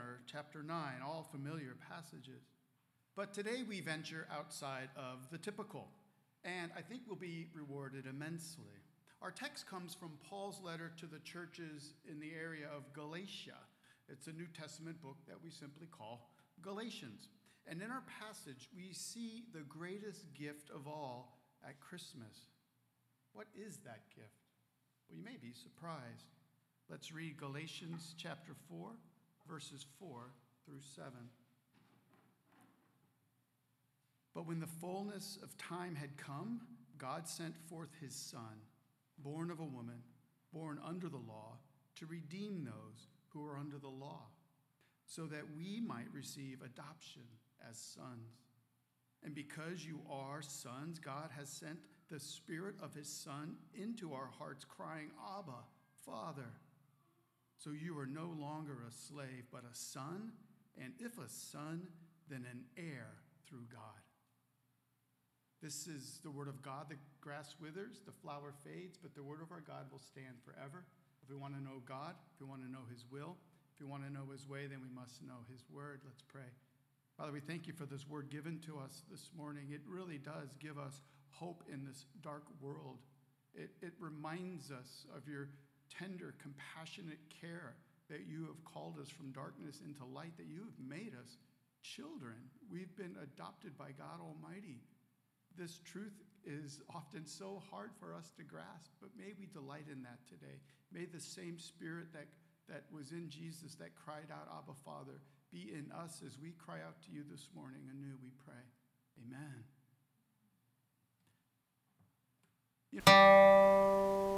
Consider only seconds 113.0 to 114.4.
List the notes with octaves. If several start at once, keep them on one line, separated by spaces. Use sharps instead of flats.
G3